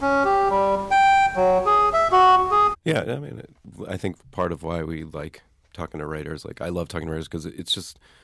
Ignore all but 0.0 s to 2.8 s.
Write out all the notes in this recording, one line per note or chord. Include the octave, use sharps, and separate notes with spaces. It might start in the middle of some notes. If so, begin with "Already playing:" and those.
C#4
G4
G3
G5
F#3
G#4
E5
F#4
G#4